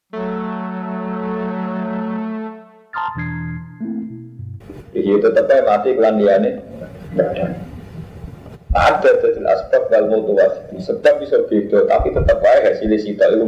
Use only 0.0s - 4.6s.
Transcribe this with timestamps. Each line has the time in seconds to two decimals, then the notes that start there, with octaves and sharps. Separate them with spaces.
0.13 F#3 A3
2.93 A5 A#5 C6 D#6 F6 A6
3.15 E2 B2 E3 D4 G#6 C7
3.81 A3 A#3 C4 E4
4.10 B2
4.39 G2 B2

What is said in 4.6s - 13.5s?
Ya tetep ae mati kelan liyane pedang ada dari aspek dal mutu wasiti sebab bisa beda tapi tetap aja hasil sita itu